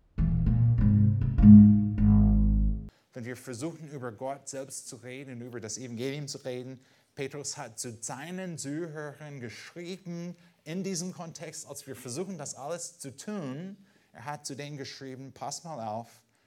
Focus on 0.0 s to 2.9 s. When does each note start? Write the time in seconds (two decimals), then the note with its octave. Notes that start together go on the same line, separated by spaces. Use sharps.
0.18 D#1 E3
0.46 A#2
0.78 G#2 C3
1.21 C3
1.38 G#2 F4
1.98 G#1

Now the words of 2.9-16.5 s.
wenn wir versuchen, über Gott selbst zu reden und über das Evangelium zu reden. Petrus hat zu seinen Zuhörern geschrieben, in diesem Kontext, als wir versuchen, das alles zu tun, er hat zu denen geschrieben, pass mal auf,